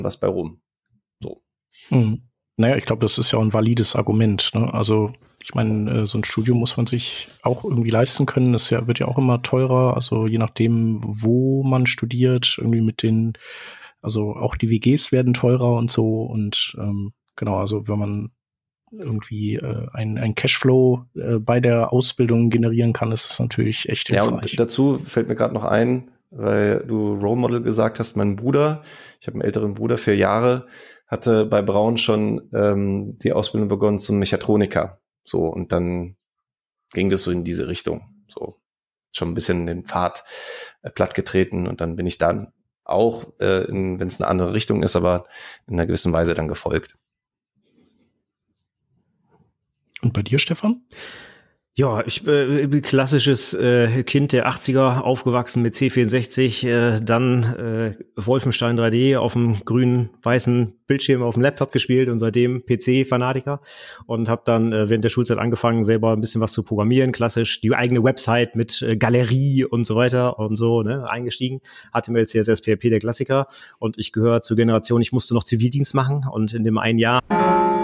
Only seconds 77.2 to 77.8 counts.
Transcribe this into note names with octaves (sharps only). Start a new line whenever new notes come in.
F3 G#3
F#3
F3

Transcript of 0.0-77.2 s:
was bei rum. So. Hm. Naja, ich glaube, das ist ja ein valides Argument. Ne? Also ich meine, äh, so ein Studium muss man sich auch irgendwie leisten können. Das ja, wird ja auch immer teurer. Also je nachdem, wo man studiert, irgendwie mit den, also auch die WGs werden teurer und so. Und ähm, genau, also wenn man irgendwie äh, ein, ein Cashflow äh, bei der Ausbildung generieren kann, ist es natürlich echt hilfreich. Ja, und dazu fällt mir gerade noch ein, weil du Role Model gesagt hast, mein Bruder, ich habe einen älteren Bruder, vier Jahre, hatte bei Braun schon ähm, die Ausbildung begonnen zum Mechatroniker. So, und dann ging das so in diese Richtung. So, schon ein bisschen den Pfad äh, platt getreten und dann bin ich dann auch, äh, wenn es eine andere Richtung ist, aber in einer gewissen Weise dann gefolgt. Und bei dir, Stefan? Ja, ich äh, bin klassisches äh, Kind der 80er, aufgewachsen mit C64, äh, dann äh, Wolfenstein 3D auf dem grünen, weißen Bildschirm auf dem Laptop gespielt und seitdem PC-Fanatiker und habe dann äh, während der Schulzeit angefangen, selber ein bisschen was zu programmieren, klassisch die eigene Website mit äh, Galerie und so weiter und so ne, eingestiegen. HTML, CSS, PHP, der Klassiker und ich gehöre zur Generation, ich musste noch Zivildienst machen und in dem einen Jahr